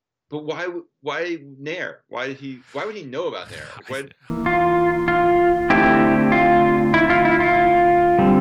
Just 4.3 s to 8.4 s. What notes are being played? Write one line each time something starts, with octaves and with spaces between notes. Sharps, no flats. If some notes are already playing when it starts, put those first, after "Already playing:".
Already playing: E3 A#3
F4
F4
D3 A3 C4 E4 G4
F4
E4
F4
E4
F4
D3 G3 C4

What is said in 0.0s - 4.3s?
but why why Nair? Why did he? Why would he know about Nair? Like, why,